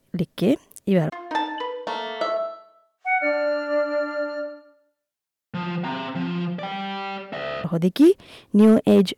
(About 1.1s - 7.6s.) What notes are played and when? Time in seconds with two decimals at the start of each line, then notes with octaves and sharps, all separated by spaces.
1.12 F4
1.31 D#4 A5
1.60 B4
1.87 A3 A#3
2.21 E5
3.05 F#5
3.21 D4 D5 F6
5.54 F3
5.85 C4 A#5
6.15 F3
6.59 D5 G5
7.33 D5 E5